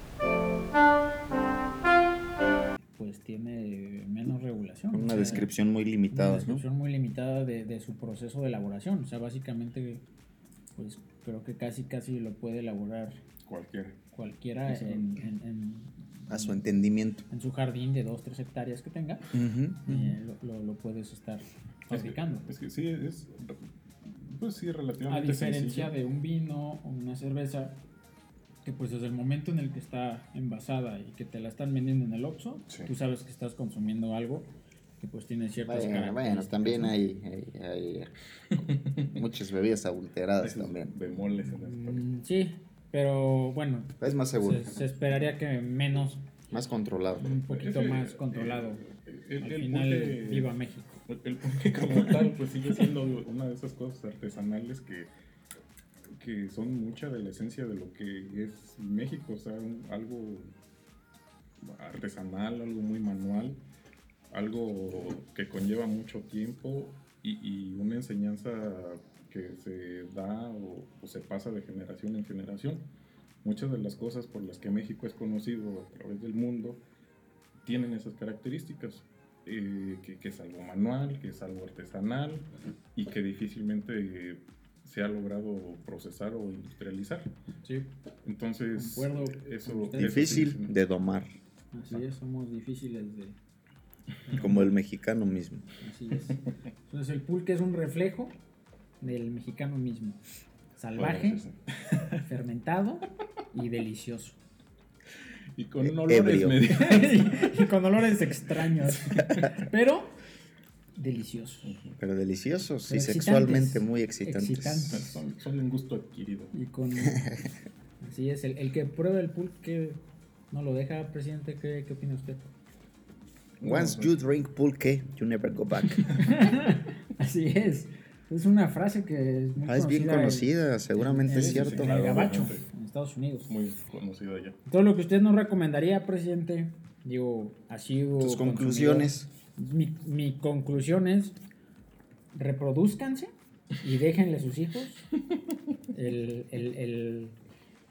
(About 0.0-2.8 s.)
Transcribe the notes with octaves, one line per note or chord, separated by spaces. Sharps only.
C3 F3 A3 D5
D4
D3 G3 C4
F4
C3 G3 C4 D4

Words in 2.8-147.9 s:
pues tiene menos regulación. Una descripción muy limitada. Una descripción muy limitada de, de, su proceso de elaboración. O sea, básicamente, pues creo que casi casi lo puede elaborar cualquiera. Cualquiera en, a su entendimiento. En su jardín de 2, 3 hectáreas que tenga, eh, lo, lo, puedes estar fabricando. Es que, sí, es pues sí, relativamente A diferencia de un vino o una cerveza que pues desde el momento en el que está envasada y que te la están vendiendo en el Oxxo, tú sabes que estás consumiendo algo que pues tiene ciertas bueno, bueno también hay, hay, muchas bebidas adulteradas también. bemoles en mm, sí pero bueno es más seguro. se, esperaría que menos más controlado. un poquito más controlado el, al final viva México. el pulque como tal pues sigue siendo una de esas cosas artesanales que que son mucha de la esencia de lo que es México, o sea, algo artesanal, algo muy manual, algo que conlleva mucho tiempo y, una enseñanza que se da o, se pasa de generación en generación. Muchas de las cosas por las que México es conocido a través del mundo tienen esas características. Eh, que, que, es algo manual, que es algo artesanal y que difícilmente se ha logrado procesar o industrializar. Sí. Entonces, eso es difícil de domar. Así es, somos difíciles de... Como el mexicano mismo. Así es. Entonces el pulque es un reflejo del mexicano mismo. Salvaje, fermentado y delicioso. Y con olores y con olores extraños. Pero deliciosos. Pero deliciosos y sexualmente muy excitantes. Son, un gusto adquirido. Y con, así es, el, que prueba el pulque no lo deja, presidente. ¿Qué, qué opina usted? Once you drink pulque, you never go back. así es. Es una frase que es muy ah, es bien conocida, seguramente es cierto. En el gabacho, en Estados Unidos. Muy conocida ya. Todo lo que usted nos recomendaría, presidente, digo, así Tus conclusiones mi, mi conclusión es, reproduzcanse y déjenle a sus hijos el, el,